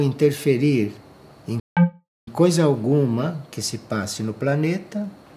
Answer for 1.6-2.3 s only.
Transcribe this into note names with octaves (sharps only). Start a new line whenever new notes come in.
F3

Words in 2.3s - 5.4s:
coisa alguma que se passe no planeta